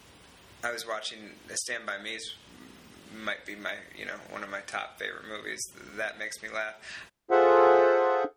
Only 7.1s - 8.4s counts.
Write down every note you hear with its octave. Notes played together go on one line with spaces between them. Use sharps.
F4 G#4 A4 C5 E5 F#5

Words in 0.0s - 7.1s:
I was watching Stand by Me's might be my you know one of my top favorite movies. That makes me laugh.